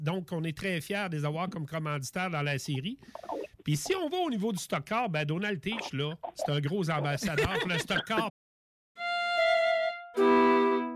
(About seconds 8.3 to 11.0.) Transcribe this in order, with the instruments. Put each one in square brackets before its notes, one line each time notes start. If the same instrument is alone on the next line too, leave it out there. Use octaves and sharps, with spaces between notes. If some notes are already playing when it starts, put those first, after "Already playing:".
[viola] F5
[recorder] E5
[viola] B3 E4 [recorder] G4